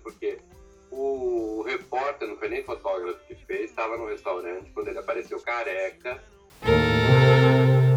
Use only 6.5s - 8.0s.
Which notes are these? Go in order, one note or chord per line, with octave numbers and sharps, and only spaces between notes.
D#2 A2 A4 A#4
C3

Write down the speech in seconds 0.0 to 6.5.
porque o repórter, não foi nem fotógrafo que fez, estava no restaurante quando ele apareceu careca